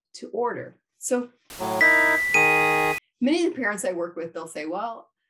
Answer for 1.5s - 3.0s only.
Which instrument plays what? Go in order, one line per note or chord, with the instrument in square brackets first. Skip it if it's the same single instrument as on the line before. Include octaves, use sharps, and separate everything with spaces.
[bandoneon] A2 F#3
[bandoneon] D#4 E4 A#4 [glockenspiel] B6
[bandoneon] D#3 G#4 A#4 [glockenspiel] D#7